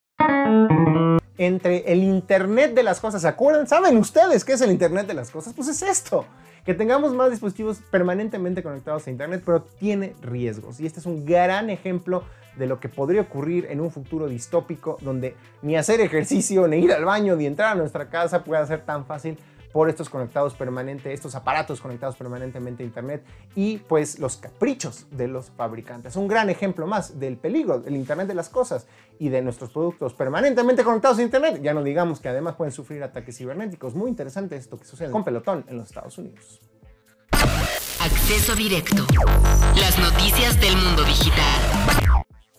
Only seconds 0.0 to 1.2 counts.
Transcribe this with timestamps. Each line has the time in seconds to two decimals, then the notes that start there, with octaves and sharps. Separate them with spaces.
0.20 D#4
0.29 C#4
0.45 A3
0.70 D#3
0.78 E3
0.87 D#3
0.95 E3